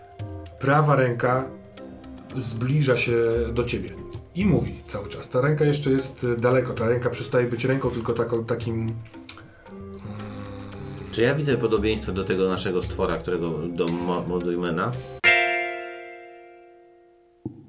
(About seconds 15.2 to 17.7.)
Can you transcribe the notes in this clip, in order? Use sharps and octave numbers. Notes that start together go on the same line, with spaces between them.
F4 A#4 C5 E5 F5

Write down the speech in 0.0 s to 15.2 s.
prawa ręka zbliża się do ciebie i mówi cały czas. Ta ręka jeszcze jest y, daleko, ta ręka przestaje być ręką, tylko taką, takim Czy ja widzę podobieństwo do tego naszego stwora, którego do Mo- Modymena?